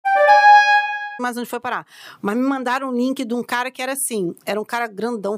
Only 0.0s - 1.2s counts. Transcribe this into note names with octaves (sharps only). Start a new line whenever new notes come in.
G5
D5
G#5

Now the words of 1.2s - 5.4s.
mais onde foi parar. Mas me mandaram um link de um cara que era assim, era um cara grandão,